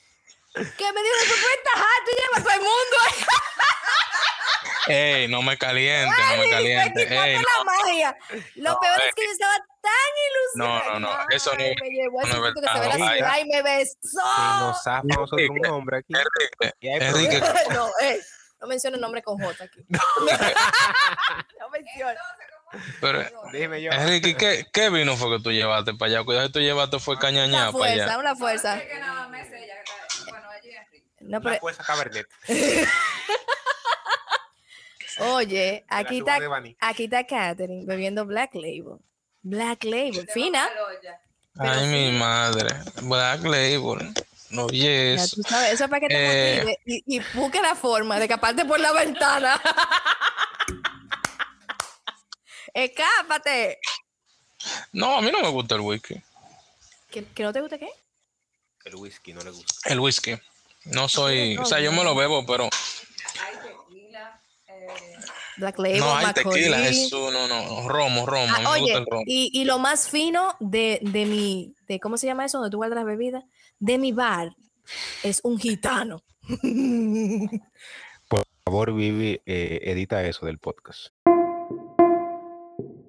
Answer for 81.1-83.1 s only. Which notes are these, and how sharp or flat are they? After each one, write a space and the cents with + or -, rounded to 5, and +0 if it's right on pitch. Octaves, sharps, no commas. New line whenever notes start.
F4 -25
F4 -25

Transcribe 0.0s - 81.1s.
Que me dijo después, pues tú llevas todo el mundo. Ey, no me caliente, no me Ay, caliente. me Ey, la magia. Lo No, peor es que yo estaba tan ilusionada. No, no, no, eso no- Ay, me llevó no es sitio que se ve verdad. la ciudad y me Si besó. nos zafa a nosotros un hombre aquí. Enrique, Y hay Enrique, no, ey, no menciones nombre con J aquí. No menciones. pero, Dime yo. Enrique, ¿qué, ¿qué vino fue que tú llevaste para allá? Cuidado, que tú llevaste fue cañañá Una para allá. fuerza, una fuerza. bueno, y Enrique. No, Una pero, fuerza cabernet. oye, aquí está, aquí está Katherine bebiendo Black Label. Black Label, fina. Ay, mi madre. Black Label. No, Ya yes. tú sabes, eso es para que te Eh. motive y, y busque la forma de escaparte por la ventana. Escápate. No, a mí no me gusta el whisky. ¿Que, que no te gusta qué? El whisky no le gusta. El whisky. No soy, o sea, yo me lo bebo, pero Black Label, no hay tequila, Jesús, no, no, romo, romo, Ah, gusta oye, el romo. y, y lo más fino de, de mi, de ¿cómo se llama eso? Donde tú guardas las bebidas, de mi bar, es un gitano. Por favor, Vivi, eh, edita eso del podcast.